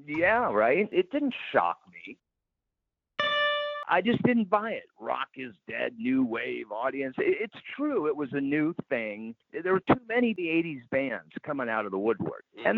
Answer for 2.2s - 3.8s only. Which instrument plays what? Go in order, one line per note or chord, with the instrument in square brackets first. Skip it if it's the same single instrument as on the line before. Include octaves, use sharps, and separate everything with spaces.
[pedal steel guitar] D5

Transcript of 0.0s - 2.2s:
Yeah, right. It didn't shock me.